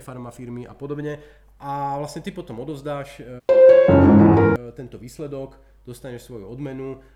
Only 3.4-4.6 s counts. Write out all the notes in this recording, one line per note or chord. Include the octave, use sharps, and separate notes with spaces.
C5
C#5
F#1
G#2
E2
A#4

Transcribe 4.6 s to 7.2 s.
tento výsledok, dostaneš svoju odmenu